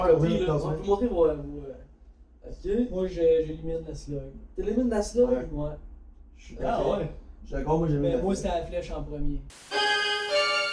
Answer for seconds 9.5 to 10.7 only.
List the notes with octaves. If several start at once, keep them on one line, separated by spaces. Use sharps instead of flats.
G#4 G6 G#6
D5 F6 C#7